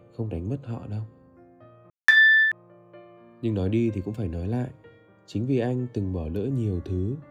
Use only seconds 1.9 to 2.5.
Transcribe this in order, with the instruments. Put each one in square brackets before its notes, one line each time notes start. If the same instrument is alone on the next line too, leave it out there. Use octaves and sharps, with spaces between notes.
[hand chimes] A6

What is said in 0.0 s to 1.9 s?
không đánh mất họ đâu.